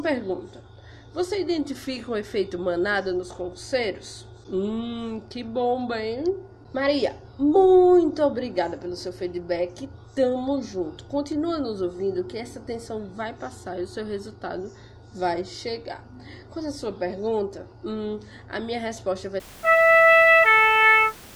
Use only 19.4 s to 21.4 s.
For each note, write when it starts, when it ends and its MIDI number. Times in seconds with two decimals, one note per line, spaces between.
19.65 20.42 76
20.45 21.05 69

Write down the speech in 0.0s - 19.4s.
pergunta. Você identifica o efeito manada nos concurseiros? Hum, que bomba, hein? Maria, muito obrigada pelo seu feedback. Tamo junto. Continua nos ouvindo que essa tensão vai passar e o seu resultado vai chegar. Quanto à sua pergunta, hum, a minha resposta vai